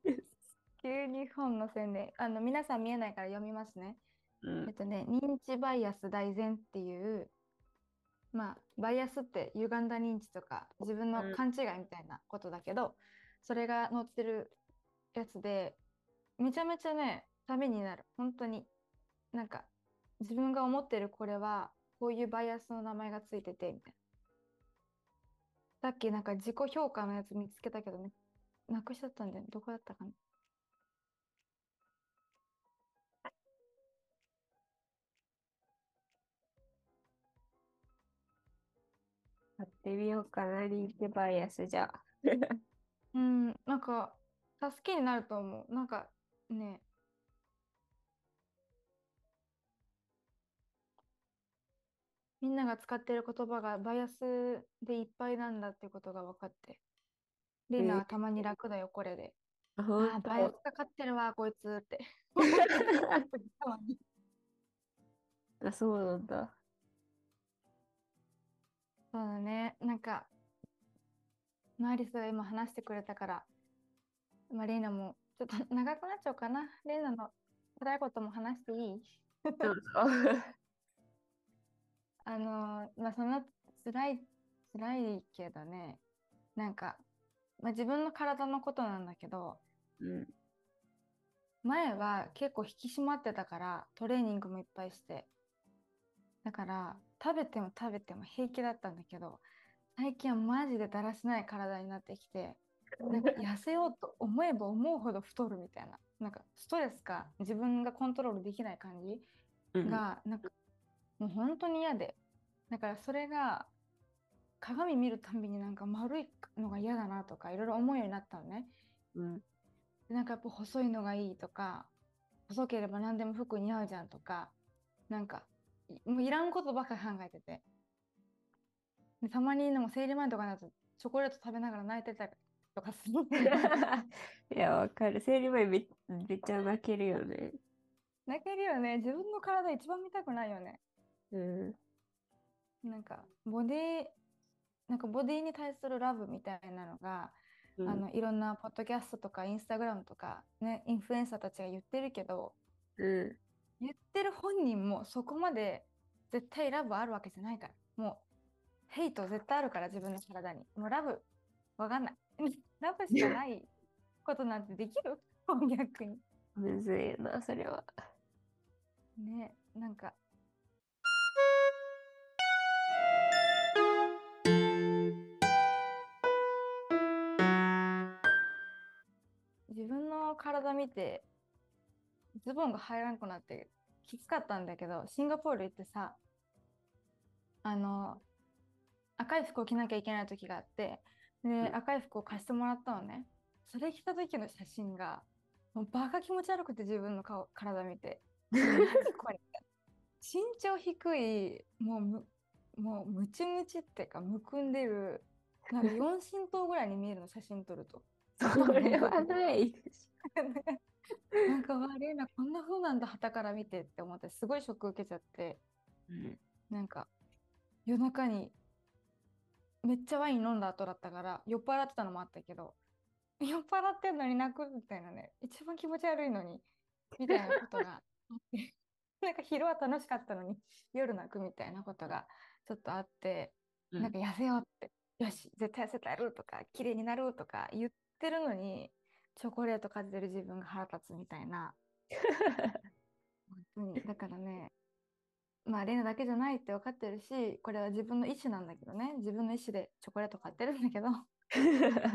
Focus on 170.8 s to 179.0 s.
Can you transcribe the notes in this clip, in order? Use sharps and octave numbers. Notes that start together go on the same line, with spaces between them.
F6
C#5
F#5
E5 F5
A6
F4 G#4
F3 A4
B4 G5
B4
E4
F#3
G6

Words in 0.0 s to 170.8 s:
急に本の宣伝。あの皆さん見えないから読みますね。うん。えっとね認知バイアス大全っていうまあバイアスって歪んだ認知とか自分の勘違いみたいなことだけど、それが載ってるやつでめちゃめちゃねためになる。本当に。なんか自分が思ってるこれはこういうバイアスの名前がついててみたいなさっきなんか自己評価のやつ見つけたけどね。なくしちゃったんだよね。どこだったかな。やってみようかな、リンクバイアスじゃ。あ。うんなんか助けになると思う。なんかねみんなが使ってる言葉がバイアスでいっぱいなんだってことが分かって。リナはたまに楽だよ、これで。ああ、バイアスかかってるわ、こいつって。たまにあ、そうなんだ。そうだね。なんか、マーリスが今話してくれたから、まあ、レイナもちょっと長くなっちゃうかな。レイナの辛いことも話していい？どうぞ。あのまあその辛い辛いけどねなんか、まあ、自分の体のことなんだけどうん。前は結構引き締まってたからトレーニングもいっぱいしてだから食べても食べても平気だったんだけど最近はマジでだらしない体になってきてなんか痩せようと思えば思うほど太るみたいななんかストレスか自分がコントロールできない感じうんがなんかもう本当に嫌でだからそれが鏡見るたんびになんか丸いのが嫌だなとかいろいろ思うようになったのねうん。でなんかやっぱ細いのがいいとか細ければ何でも服似合うじゃんとかなんかいもういらんことばっかり考えててでたまにでも生理前とかになるとチョコレート食べながら泣いてたりとかするいや、わかる。生理前めめっちゃ泣けるよね。泣けるよね自分の体一番見たくないよねうん。なんかボディなんかボディに対するラブみたいなのが、うんあのいろんなポッドキャストとかインスタグラムとかねインフルエンサーたちが言ってるけどうん。言ってる本人もそこまで絶対ラブあるわけじゃないからもうヘイト絶対あるから自分の体にもうラブわかんないラブしかないことなんてできる？逆にむずいな、それは。ねなんか